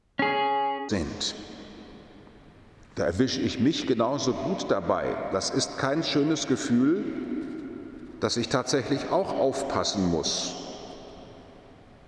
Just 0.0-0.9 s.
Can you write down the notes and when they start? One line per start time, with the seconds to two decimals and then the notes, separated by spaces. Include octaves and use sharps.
0.19 C#4 G#4